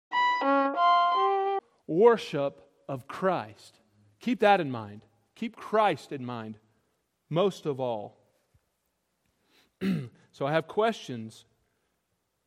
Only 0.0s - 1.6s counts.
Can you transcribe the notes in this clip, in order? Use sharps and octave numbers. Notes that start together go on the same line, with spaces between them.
B5
C#4
F5 C6
G4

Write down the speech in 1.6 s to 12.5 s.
worship of Christ. Keep that in mind. Keep Christ in mind most of all. so I have questions.